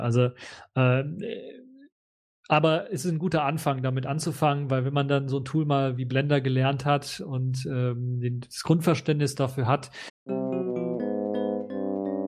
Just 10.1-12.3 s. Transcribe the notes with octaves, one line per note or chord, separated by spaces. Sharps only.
C3 G3 G4
F#3 F#4
B2
F3 F4
G#2 B3 B4
B3 B4
G2 C4 C5
C#4 C#5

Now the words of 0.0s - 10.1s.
Also äh, aber es ist ein guter Anfang, damit anzufangen, weil wenn man dann so ein Tool mal wie Blender gelernt hat und ähm, das Grundverständnis dafür hat,